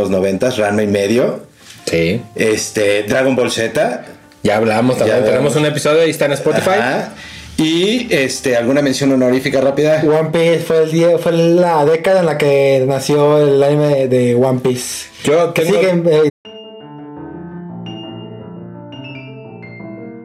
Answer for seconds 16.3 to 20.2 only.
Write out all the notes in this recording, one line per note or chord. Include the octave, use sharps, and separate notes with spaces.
A3 F7
A3
D3
D3
E2
F3
F3
A#1
A2 F7
A#1
A3
F2
A#2
D4
C3 F7
C3 E7
D7
A3
A#1
A#2 C7
C2
A#3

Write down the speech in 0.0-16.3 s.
los 90s, Ranma y medio, Sí, este, Dragon Ball Z, ya hablamos también, Ya tenemos un episodio ahí está en Spotify. ajá, y este, alguna mención honorífica rápida. One Piece fue, el día, fue la década en la que nació el anime de One Piece. Yo Que tengo- hoy